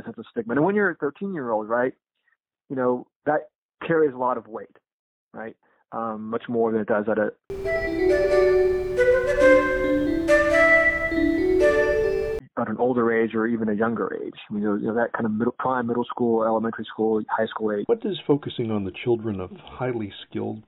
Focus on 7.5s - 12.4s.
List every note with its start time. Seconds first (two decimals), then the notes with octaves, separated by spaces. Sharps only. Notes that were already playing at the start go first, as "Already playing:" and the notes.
Already playing: G4
7.65 G4 E5
7.76 G4
7.87 E4
7.99 F#4
8.09 G4 D5
8.24 G4
8.31 F#4 D5
8.97 B4
9.12 C5
9.26 D5
9.40 D4 C5
9.84 D4
10.07 E4
10.28 D5
10.51 E5
11.11 E4
11.16 D4
11.38 F#4
11.60 A4 D5
11.82 A4
12.04 G4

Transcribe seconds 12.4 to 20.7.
at an older age or even a younger age. I mean, you know, that kind of middle prime middle school, elementary school, high school age. What does focusing on the children of highly skilled